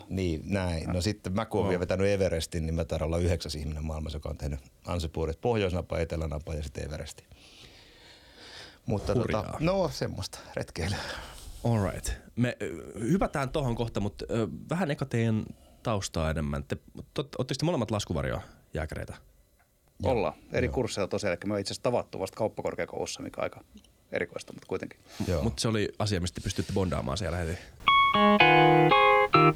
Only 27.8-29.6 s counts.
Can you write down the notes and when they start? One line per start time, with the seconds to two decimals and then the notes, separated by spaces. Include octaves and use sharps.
27.88 C#6
28.14 G#3 C#6
28.40 D#3 F4 B4 F#5 G#5
28.91 G#4 C5 G#5 C#6
29.34 D#3 F4 G4 E6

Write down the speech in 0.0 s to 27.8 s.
Niin, näin. No sitten mä kun olen vielä vetänyt Everestin, niin mä taidan olla yhdeksäs ihminen maailmassa, joka on tehnyt ansipuolet pohjoisnapa, etelänapa ja sitten Everesti. Mutta Hurjaa. tota, no semmoista retkeilyä. Alright. Me hypätään tohon kohta, mutta ö, vähän eka teidän taustaa enemmän. Te, ootteko te molemmat laskuvarjojääkäreitä? Joo, Ollaan. Eri kursseilla tosiaan, eli me itse asiassa tavattu vasta kauppakorkeakoulussa, mikä aika erikoista, mutta kuitenkin. Joo. Mutta se oli asia, mistä te pystytte bondaamaan siellä heti.